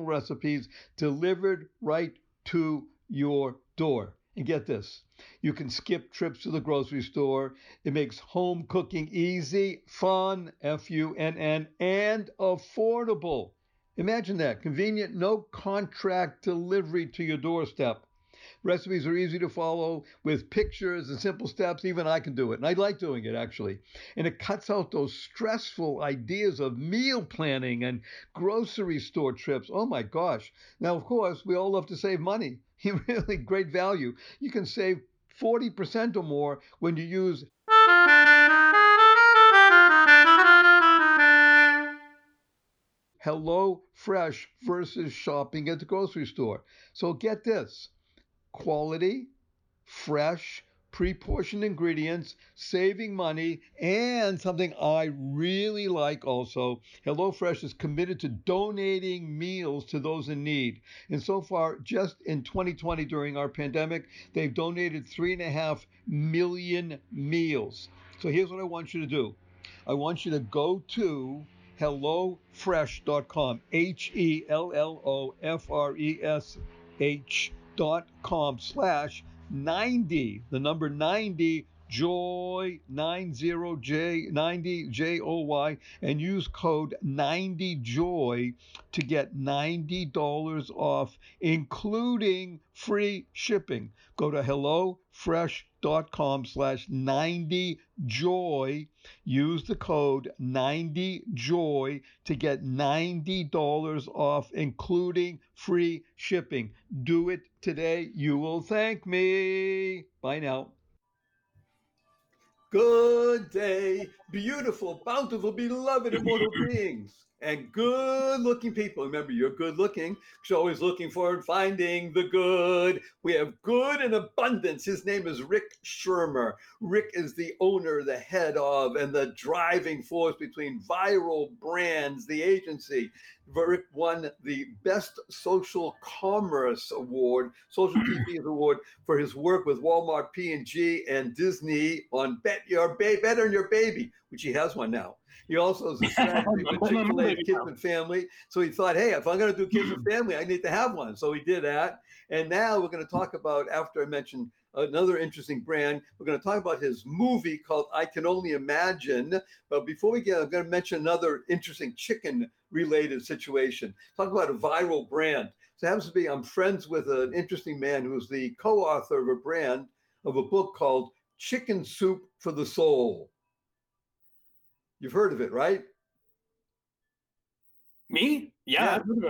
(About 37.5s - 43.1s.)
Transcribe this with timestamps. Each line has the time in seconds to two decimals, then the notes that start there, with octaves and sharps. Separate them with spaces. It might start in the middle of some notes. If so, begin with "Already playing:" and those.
37.70 A4
37.88 F4
38.07 D4
38.25 D4
38.49 D#4
38.73 G#4
38.97 A4
39.16 A#4
39.35 A4
39.53 G4
39.70 F4
39.89 D#4
40.07 D4
40.25 E4
40.38 F#4
40.44 F4
40.63 F4
40.81 E4
41.00 D#4
41.18 D4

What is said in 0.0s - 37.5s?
recipes delivered right to your door. And get this you can skip trips to the grocery store. It makes home cooking easy, fun, F U N N, and affordable. Imagine that convenient, no contract delivery to your doorstep. Recipes are easy to follow with pictures and simple steps. Even I can do it. And I like doing it actually. And it cuts out those stressful ideas of meal planning and grocery store trips. Oh my gosh. Now, of course, we all love to save money. really great value. You can save 40% or more when you use